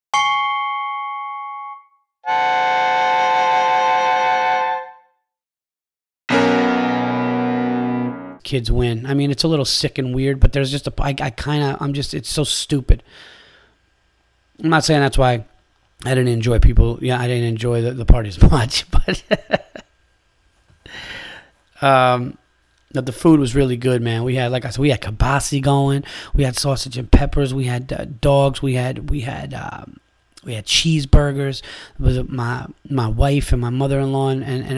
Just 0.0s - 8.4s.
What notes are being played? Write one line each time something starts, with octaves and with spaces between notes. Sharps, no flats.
G#5 C#6 C7 C#7 G7
C5 F#5 A5
B1 B2 C#4 A#4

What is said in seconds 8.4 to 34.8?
kids win. I mean, it's a little sick and weird, but there's just a, I, I kind of, I'm just, it's so stupid. I'm not saying that's why I didn't enjoy people. Yeah, I didn't enjoy the, the parties much, but, um, the food was really good, man. We had, like I said, we had kibasi going. We had sausage and peppers. We had uh, dogs. We had, we had, um, we had cheeseburgers. It was my my wife and my mother in law and, and